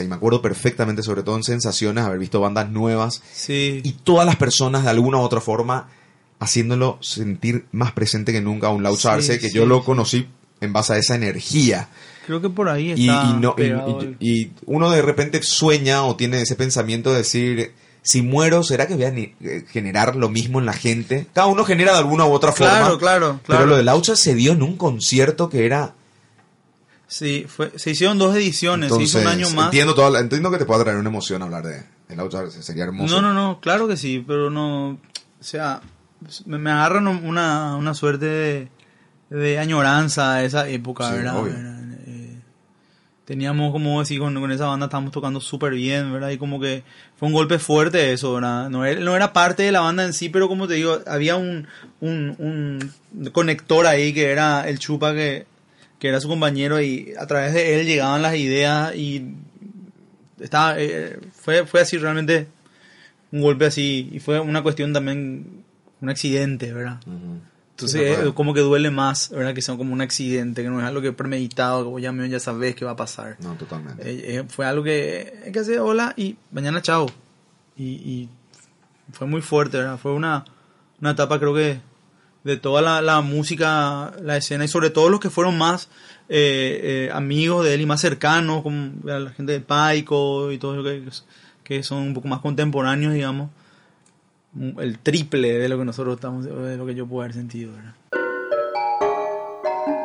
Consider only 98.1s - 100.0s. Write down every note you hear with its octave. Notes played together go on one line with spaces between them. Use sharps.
E4 F#4 B4 C5
A#4 D5
G#5 A#5
D#4 G#4 D#5 F5 A5 C#6
F#4 D#5 F#5 A#5
D4 A5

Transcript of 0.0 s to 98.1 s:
Y me acuerdo perfectamente, sobre todo en sensaciones, haber visto bandas nuevas Sí. y todas las personas de alguna u otra forma haciéndolo sentir más presente que nunca a un Laucha Sí, Arce, que sí, yo lo conocí en base a esa energía. Creo que por ahí está y uno de repente sueña o tiene ese pensamiento de decir, si muero, ¿será que voy a eh, generar lo mismo en la gente? Cada uno genera de alguna u otra Claro, forma. claro, Pero claro. lo de Laucha se dio en un concierto que era... Sí, fue, se hicieron dos ediciones, se hizo un año más. Entiendo, toda la- entiendo que te pueda traer una emoción hablar de, de Laucha, sería hermoso. No, no, no, claro que sí, pero no, o sea, me, me agarran una, una suerte de, de añoranza a esa época, Sí, ¿verdad? obvio. ¿verdad? Teníamos, como decir, con, con esa banda estábamos tocando súper bien, ¿verdad? Y como que fue un golpe fuerte eso, ¿verdad? No era, no era parte de la banda en sí, pero como te digo, había un, un, un conector ahí que era el Chupa que, que era su compañero y a través de él llegaban las ideas y estaba eh, fue fue así realmente un golpe así y fue una cuestión también un accidente verdad Ujú. Entonces Sí, eh, como que duele más verdad que sea como un accidente que no es algo que premeditado vos ya, ya sabes que va a pasar. No, totalmente. Eh, eh, fue algo que hay que hacer hola y mañana chao. Y, y fue muy fuerte verdad fue una una etapa creo que de toda la, la música, la escena y sobre todo los que fueron más eh, eh, amigos de él y más cercanos, como la gente de Paico y todo lo que, que son un poco más contemporáneos, digamos, el triple de lo que nosotros estamos, de lo que yo puedo haber sentido, ¿verdad?